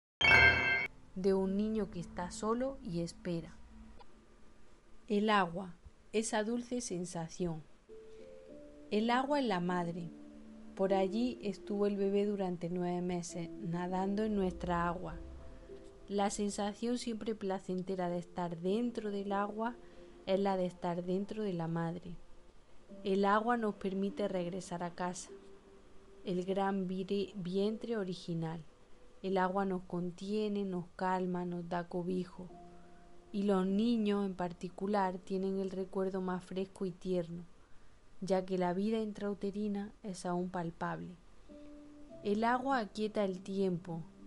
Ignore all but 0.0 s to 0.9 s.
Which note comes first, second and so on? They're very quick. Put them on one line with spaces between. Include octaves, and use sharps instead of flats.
G7 C#7 E7 G6 C7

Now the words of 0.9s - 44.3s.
de un niño que está solo y espera. El agua esa dulce sensación. El agua es la madre. Por allí estuvo el bebé durante nueve meses, nadando en nuestra agua. La sensación siempre placentera de estar dentro del agua es la de estar dentro de la madre. El agua nos permite regresar a casa, el gran vientre original. El agua nos contiene, nos calma, nos da cobijo y los niños en particular tienen el recuerdo más fresco y tierno, ya que la vida intrauterina es aún palpable. El agua aquieta el tiempo